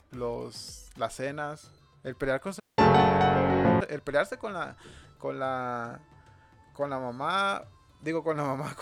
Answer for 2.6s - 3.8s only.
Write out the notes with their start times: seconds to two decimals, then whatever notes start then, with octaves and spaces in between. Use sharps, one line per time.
2.78 F#1 F#2 C#3 A3 A5
2.94 F#5
2.99 A5
3.21 F#5
3.35 C5
3.50 F#4
3.65 A2 F3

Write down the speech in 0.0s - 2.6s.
los, las cenas, el, pelear con,